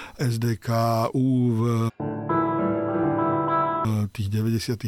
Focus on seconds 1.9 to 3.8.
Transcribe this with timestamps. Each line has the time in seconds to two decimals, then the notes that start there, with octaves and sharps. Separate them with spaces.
2.00 A2 D3
2.29 E3 E4
2.58 A2 G3
2.88 G3
2.94 E3
3.03 D3
3.18 E4
3.48 E4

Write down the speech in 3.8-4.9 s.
tých 90.